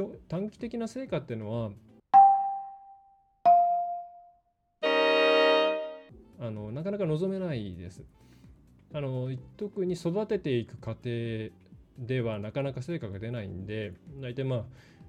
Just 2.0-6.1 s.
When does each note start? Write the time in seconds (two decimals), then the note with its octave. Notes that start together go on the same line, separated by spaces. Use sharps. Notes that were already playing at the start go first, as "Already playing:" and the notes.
2.14 G5
3.45 F5
4.84 G3 C#4 D#4 A#4 D#5